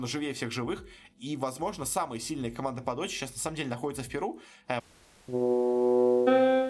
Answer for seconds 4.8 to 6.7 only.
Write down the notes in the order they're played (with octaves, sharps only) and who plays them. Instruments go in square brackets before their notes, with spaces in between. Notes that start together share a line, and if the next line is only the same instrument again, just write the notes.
[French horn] B2
[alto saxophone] C4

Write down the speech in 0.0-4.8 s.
живее всех живых, и, возможно, самые сильные команды по дочи сейчас на самом деле находятся в Перу, э,